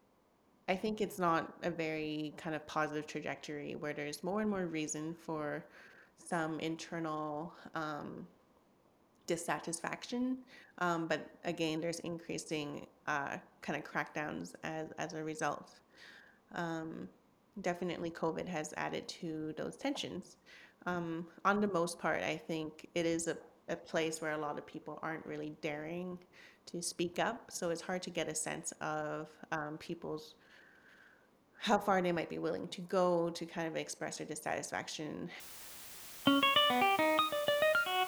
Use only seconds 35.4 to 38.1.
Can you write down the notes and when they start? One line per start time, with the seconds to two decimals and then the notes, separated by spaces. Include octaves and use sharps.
36.27 C#4
36.43 C#5
36.56 D5
36.70 B3
36.81 G4
36.99 D#4
37.19 D#6
37.32 D5
37.48 D5
37.62 D#5
37.75 F6
37.86 F#4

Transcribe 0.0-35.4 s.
I think it's not a very kind of positive trajectory where there's more and more reason for some internal um, dissatisfaction. Um, but again, there's increasing uh, kind of crackdowns as, as a result. Um, definitely, COVID has added to those tensions. Um, on the most part, I think it is a, a place where a lot of people aren't really daring to speak up. So it's hard to get a sense of um, people's how far they might be willing to go to kind of express their dissatisfaction.